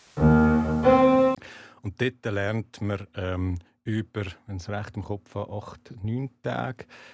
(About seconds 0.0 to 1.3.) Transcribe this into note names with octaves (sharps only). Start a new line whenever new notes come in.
D#2
C4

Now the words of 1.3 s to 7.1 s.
Und dort lernt man ähm, über, wenn es recht im Kopf hat, acht, neun Tage